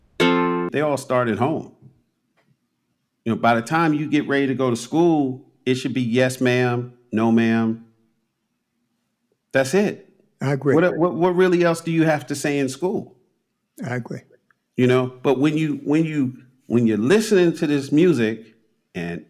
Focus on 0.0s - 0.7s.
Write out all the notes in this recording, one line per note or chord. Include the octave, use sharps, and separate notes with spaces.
F3 C4 F4 A4